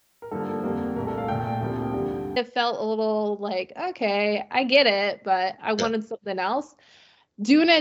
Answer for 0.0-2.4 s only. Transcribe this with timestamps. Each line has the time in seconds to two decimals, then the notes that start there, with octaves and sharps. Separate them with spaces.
0.22 A#4
0.31 G2 D3 F3 A#3 A4
0.64 F2 D3 G3 A#3
0.96 C2 A#2 A3 A#4
1.07 A4
1.18 F5
1.28 A#1 A#2 A3 G5
1.61 D2 C3 F3 A#3
1.93 G2 D3 G3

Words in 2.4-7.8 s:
of felt a little like okay, I get it, but I wanted something else. Doona,